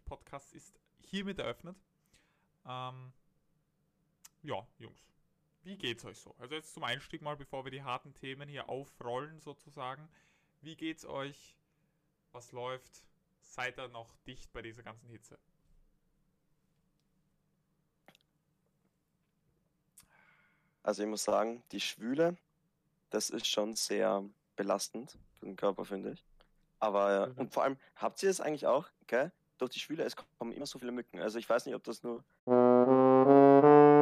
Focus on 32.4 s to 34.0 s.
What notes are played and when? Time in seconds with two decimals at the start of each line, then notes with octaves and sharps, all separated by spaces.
32.48 B2
32.86 C3
33.25 C#3
33.63 D3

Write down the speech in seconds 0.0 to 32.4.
Podcasts ist hiermit eröffnet. Ähm, ja, Jungs, wie geht's euch so? Also jetzt zum Einstieg mal, bevor wir die harten Themen hier aufrollen sozusagen. Wie geht's euch? Was läuft? Seid ihr noch dicht bei dieser ganzen Hitze? Also ich muss sagen, die Schwüle, das ist schon sehr belastend für den Körper, finde ich. Aber, Mhm. und vor allem, habt ihr es eigentlich auch, gell? Durch die Schwüle, es kommen immer so viele Mücken. Also ich weiß nicht, ob das nur